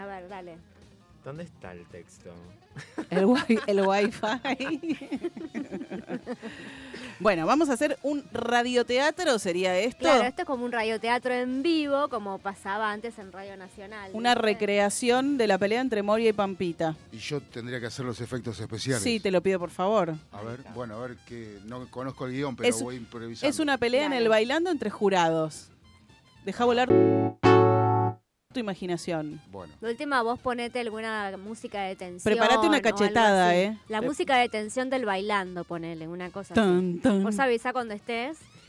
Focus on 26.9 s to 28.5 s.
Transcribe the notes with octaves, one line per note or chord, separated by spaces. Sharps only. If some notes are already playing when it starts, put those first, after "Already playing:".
Already playing: A2 F#3 C#4 F#4 A4
A2 F#3 C#4 F#4 A4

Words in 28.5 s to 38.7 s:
tu imaginación. Bueno, De última, vos ponete alguna música de tensión. Prepárate una cachetada. ¿eh? La Pre- música de tensión del bailando, ponele, una cosa así. Tan, tan. Vos avisa cuando estés.